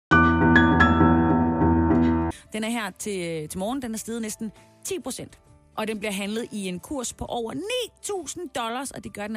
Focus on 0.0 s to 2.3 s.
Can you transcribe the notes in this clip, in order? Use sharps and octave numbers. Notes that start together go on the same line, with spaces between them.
E2 D6 F#6
E2
G#6
E2
E6 G#6
E2
E2
E2
E2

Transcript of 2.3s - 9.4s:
Den er her til, øh, til morgen, den er steget næsten 10 procent. Og den bliver handlet i en kurs på over 9.000 dollars, og det gør den